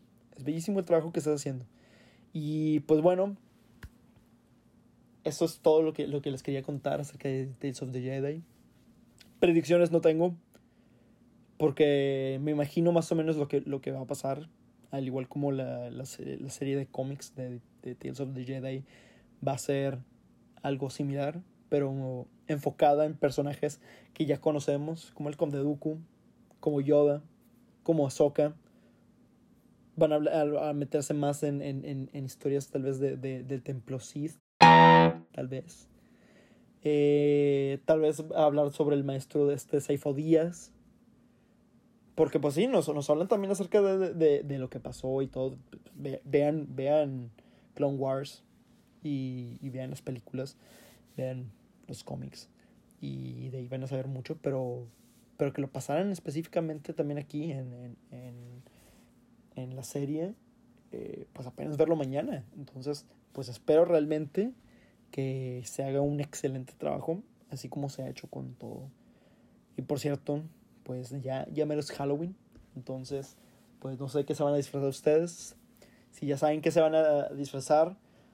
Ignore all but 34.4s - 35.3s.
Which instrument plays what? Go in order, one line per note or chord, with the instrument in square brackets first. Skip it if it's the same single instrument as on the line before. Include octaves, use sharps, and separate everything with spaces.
[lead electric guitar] E2 [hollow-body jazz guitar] G#5 [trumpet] A#5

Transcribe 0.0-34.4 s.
es bellísimo el trabajo que estás haciendo. Y pues bueno, eso es todo lo que, lo que les quería contar acerca de Tales of the Jedi. Predicciones no tengo, porque me imagino más o menos lo que, lo que va a pasar al igual como la, la, serie de cómics de, de, Tales of the Jedi va a ser algo similar, pero enfocada en personajes que ya conocemos, como el Conde Dooku, como Yoda, como Ahsoka. van a, meterse más en, en, en, historias tal vez de, de, del templo Sith,